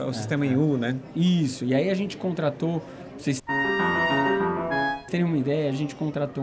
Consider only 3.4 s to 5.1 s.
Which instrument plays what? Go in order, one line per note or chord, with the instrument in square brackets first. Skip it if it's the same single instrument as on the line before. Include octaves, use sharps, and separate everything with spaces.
[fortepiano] C#3 [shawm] A#5
[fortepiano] G3
F2
E3
C#3
G3
F2
E3
[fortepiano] C#3 [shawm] G#5